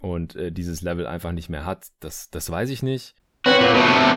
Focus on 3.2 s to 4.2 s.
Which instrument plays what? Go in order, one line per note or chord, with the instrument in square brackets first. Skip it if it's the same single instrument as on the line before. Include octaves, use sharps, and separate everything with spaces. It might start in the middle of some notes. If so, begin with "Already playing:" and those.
[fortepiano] C4 B4 C#5 [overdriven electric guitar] F#4
[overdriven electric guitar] A#2
[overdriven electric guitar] B2 A3 [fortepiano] B3 C#6
[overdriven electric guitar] C3 A3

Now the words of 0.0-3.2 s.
und äh, dieses Level einfach nicht mehr hat, das, das weiß ich nicht.